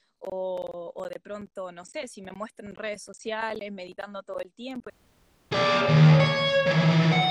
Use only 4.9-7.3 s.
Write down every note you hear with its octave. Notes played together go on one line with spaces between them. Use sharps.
G#4 D5
D#2
C#5
D#3 E3
F#5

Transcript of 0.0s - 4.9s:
o, o, de pronto, no sé, si me muestro en redes sociales meditando todo el tiempo